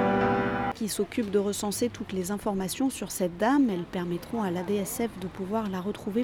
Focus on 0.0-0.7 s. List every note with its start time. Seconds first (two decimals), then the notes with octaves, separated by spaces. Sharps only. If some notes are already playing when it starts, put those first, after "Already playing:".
Already playing: C2 A#2 G3 B3 D4 B4 C#5
0.21 C2